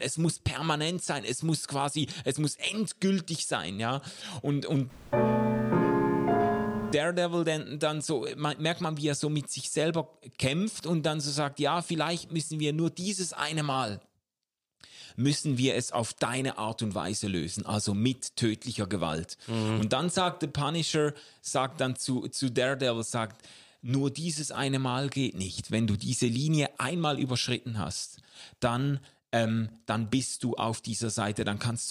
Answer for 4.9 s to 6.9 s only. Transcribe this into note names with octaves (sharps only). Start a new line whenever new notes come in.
B2 A3 D5
C#3 F3 G#3
A2 G#3 F5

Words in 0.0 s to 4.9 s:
Es muss permanent sein. Es muss quasi, es muss endgültig sein, ja. Und, und